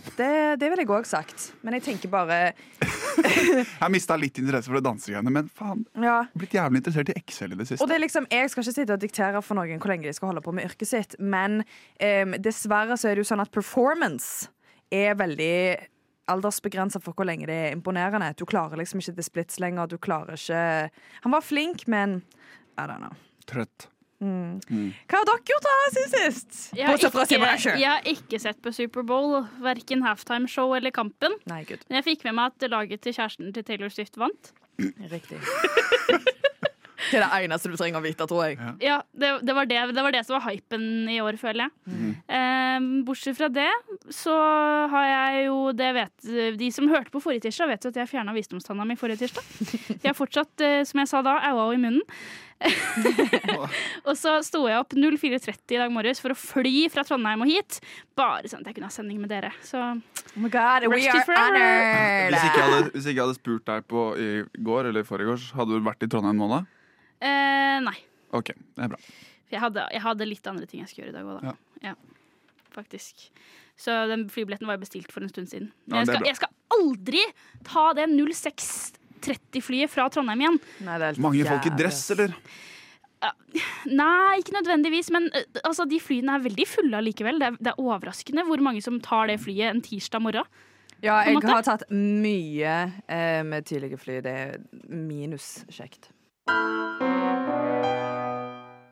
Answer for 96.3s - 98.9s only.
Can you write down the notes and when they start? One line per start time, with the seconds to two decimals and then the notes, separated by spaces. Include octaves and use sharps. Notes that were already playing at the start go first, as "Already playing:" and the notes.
96.48 A3 E4 B5 F6 G6
97.01 F#3 B3 C4
97.47 B2 B3 D4
97.83 G5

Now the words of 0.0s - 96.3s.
Det, det vil jeg òg sagt. Men jeg tenker bare Jeg mista litt interesse for det dansegreiene, men faen, Ja. blitt jævlig interessert i Excel i det siste. Og det er liksom, Jeg skal ikke sitte og diktere for noen hvor lenge de skal holde på med yrket sitt, men um, dessverre så er det jo sånn at performance er veldig aldersbegrensa for hvor lenge det er imponerende. Du klarer liksom ikke the splits lenger. Du klarer ikke Han var flink, men I don't know. Trøtt. Hva har dere gjort da siden sist? Jeg har, ikke, jeg har ikke sett på Superbowl, verken halftimeshow eller Kampen. Nei. Men jeg fikk med meg at laget til kjæresten til Taylor Swift vant. Riktig. Det er det eneste du trenger å vite, tror jeg. Ja, det, det, var det, det var det som var hypen i år, føler jeg. Eh, bortsett fra det, så har jeg jo det vet, De som hørte på forrige tirsdag, vet jo at jeg fjerna visdomstanna mi forrige tirsdag. Jeg har fortsatt, eh, som jeg sa da, aua i munnen. og så sto jeg opp 04.30 i dag morges for å fly fra Trondheim og hit. Bare sånn at jeg kunne ha sending med dere. Så Oh my God, we are honored. Hvis ikke, jeg hadde, hvis ikke jeg hadde spurt deg på i går eller i forgårs, hadde du vært i Trondheim nå da? Eh, nei. Ok, det er bra. For jeg hadde, jeg hadde litt andre ting jeg skulle gjøre i dag òg, da. Ja. Faktisk. Så den flybilletten var jo bestilt for en stund siden. Ja, jeg, skal, jeg skal aldri ta det 0630-flyet fra Trondheim igjen. Nei, det er helt Mange folk i dress, eller? Nei, ikke nødvendigvis, men altså, de flyene er veldig fulle allikevel. Det er, det er overraskende hvor mange som tar det flyet en tirsdag morgen. Ja, jeg har tatt mye eh, med tidlige fly. Det er minuskjekt.